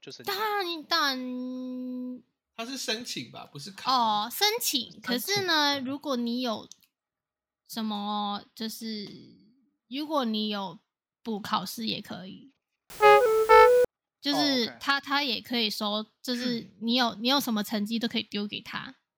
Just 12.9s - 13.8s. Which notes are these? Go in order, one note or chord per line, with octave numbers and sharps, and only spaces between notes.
G#4 C#5
B4
A4
A4 B4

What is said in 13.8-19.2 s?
就哦是他他也可以说，就是 你有你有什么成绩都可以丢给他，